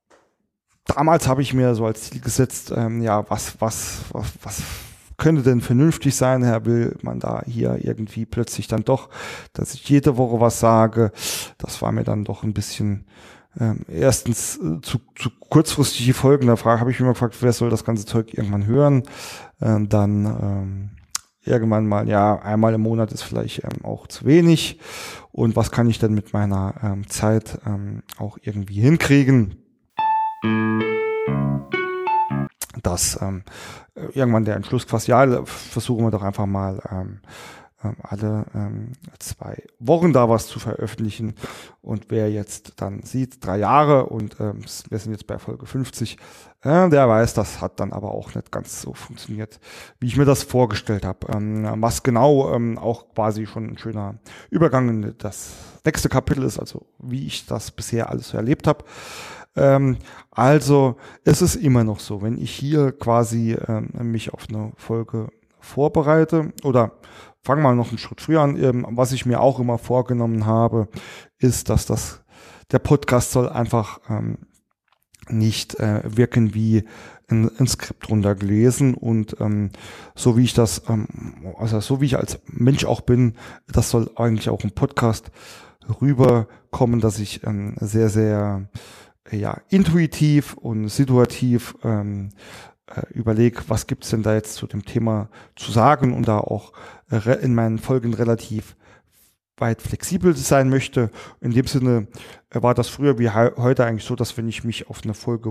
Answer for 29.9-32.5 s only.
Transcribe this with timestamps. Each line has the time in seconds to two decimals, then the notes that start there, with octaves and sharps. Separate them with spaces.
29.99 A5
30.44 A2
30.80 A4
31.28 C#2
31.74 F#4
32.07 A5
32.31 C#2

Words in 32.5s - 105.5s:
Dass ähm, irgendwann der Entschluss quasi, ja, versuchen wir doch einfach mal ähm, alle ähm, zwei Wochen da was zu veröffentlichen. Und wer jetzt dann sieht, drei Jahre und ähm, wir sind jetzt bei Folge 50, äh, der weiß, das hat dann aber auch nicht ganz so funktioniert, wie ich mir das vorgestellt habe. Ähm, was genau ähm, auch quasi schon ein schöner Übergang in das nächste Kapitel ist, also wie ich das bisher alles so erlebt habe. Ähm, also es ist immer noch so, wenn ich hier quasi ähm, mich auf eine Folge vorbereite oder fangen wir mal noch einen Schritt früher an. Ähm, was ich mir auch immer vorgenommen habe, ist, dass das der Podcast soll einfach ähm, nicht äh, wirken wie ein, ein Skript runtergelesen und ähm, so wie ich das, ähm, also so wie ich als Mensch auch bin, das soll eigentlich auch im Podcast rüberkommen, dass ich ähm, sehr, sehr ja, intuitiv und situativ ähm, äh, überlege, was gibt's denn da jetzt zu dem Thema zu sagen und da auch äh, in meinen Folgen relativ weit flexibel sein möchte. In dem Sinne äh, war das früher wie heute eigentlich so, dass wenn ich mich auf eine Folge